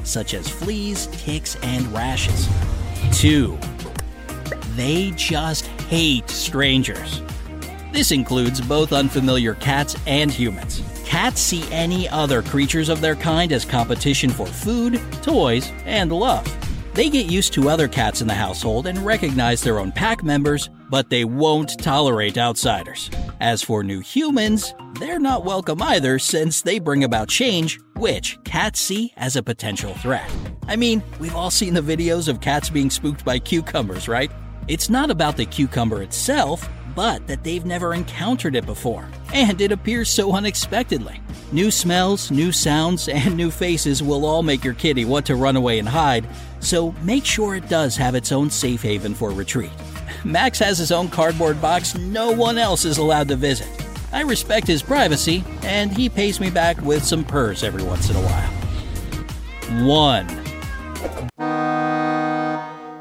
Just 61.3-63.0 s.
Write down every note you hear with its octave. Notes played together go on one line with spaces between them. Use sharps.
D#3 B3 D#4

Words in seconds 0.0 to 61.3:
such as fleas, ticks, and rashes. 2. They just hate strangers. This includes both unfamiliar cats and humans. Cats see any other creatures of their kind as competition for food, toys, and love. They get used to other cats in the household and recognize their own pack members, but they won't tolerate outsiders. As for new humans, they're not welcome either since they bring about change, which cats see as a potential threat. I mean, we've all seen the videos of cats being spooked by cucumbers, right? It's not about the cucumber itself, but that they've never encountered it before. And it appears so unexpectedly. New smells, new sounds, and new faces will all make your kitty want to run away and hide, so make sure it does have its own safe haven for retreat. Max has his own cardboard box no one else is allowed to visit. I respect his privacy, and he pays me back with some purrs every once in a while. 1.